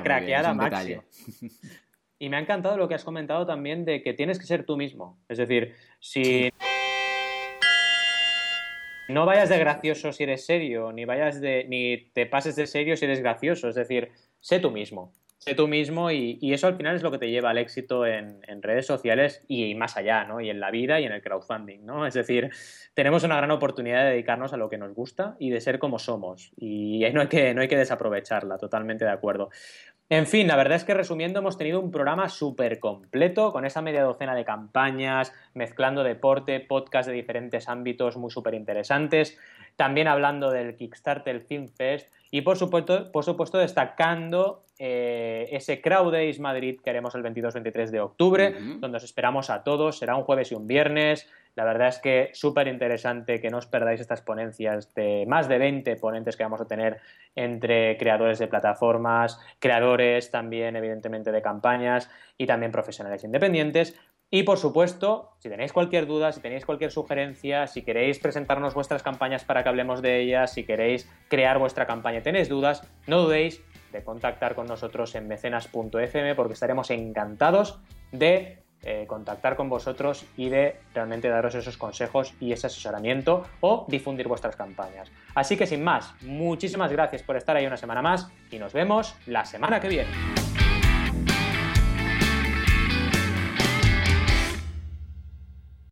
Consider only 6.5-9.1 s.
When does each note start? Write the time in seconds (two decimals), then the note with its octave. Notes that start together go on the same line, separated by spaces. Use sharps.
6.61 G4 C5
7.62 F5 F6 G#6 B6 G7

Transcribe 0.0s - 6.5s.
craqueada máxima. Y me ha encantado lo que has comentado también de que tienes que ser tú mismo. Es decir, si